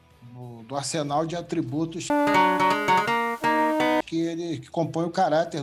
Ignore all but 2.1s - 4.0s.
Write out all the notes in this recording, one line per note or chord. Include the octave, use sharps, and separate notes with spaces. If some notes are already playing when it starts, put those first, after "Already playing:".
Already playing: D4
G#3
F#3
F#3
G#3
F#3
G#3
A#3
A#3 D#4
B3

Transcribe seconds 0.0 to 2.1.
do, do arsenal de atributos